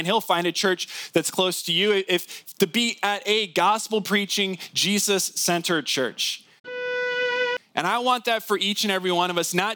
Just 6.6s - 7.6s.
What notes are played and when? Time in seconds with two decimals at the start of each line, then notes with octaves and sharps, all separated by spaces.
6.71 B4